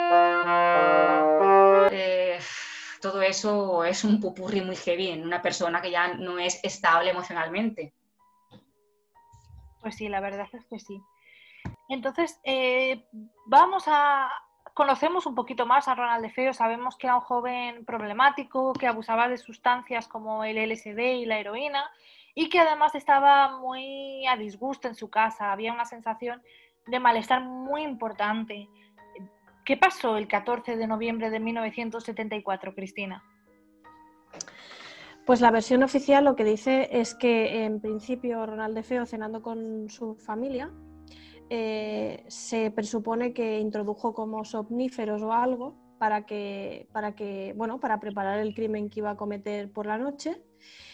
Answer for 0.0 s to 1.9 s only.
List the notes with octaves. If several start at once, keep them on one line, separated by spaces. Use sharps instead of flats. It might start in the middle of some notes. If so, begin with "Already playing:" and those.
Already playing: F4
F3
F3
D#3
D#3
G3
G#4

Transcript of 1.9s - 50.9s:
Eh, todo eso es un pupurri muy heavy en una persona que ya no es estable emocionalmente. Pues sí, la verdad es que sí. Entonces, eh, vamos a. Conocemos un poquito más a Ronald de Feo, sabemos que era un joven problemático, que abusaba de sustancias como el LSD y la heroína, y que además estaba muy a disgusto en su casa, había una sensación de malestar muy importante. ¿Qué pasó el 14 de noviembre de 1974, Cristina? Pues la versión oficial lo que dice es que en principio Ronald de Feo cenando con su familia eh, se presupone que introdujo como somníferos o algo para que, para que, bueno, para preparar el crimen que iba a cometer por la noche